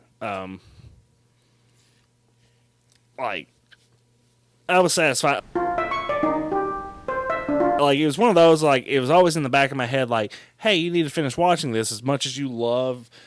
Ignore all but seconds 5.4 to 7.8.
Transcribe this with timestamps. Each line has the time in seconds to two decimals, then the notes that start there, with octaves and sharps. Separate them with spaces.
5.55 F4
5.78 E5
5.91 C#6
6.09 D5
6.23 D#4
6.52 G4
7.08 C5
7.30 E5
7.49 D4
7.60 F4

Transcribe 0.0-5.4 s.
Um, like I was satisfied.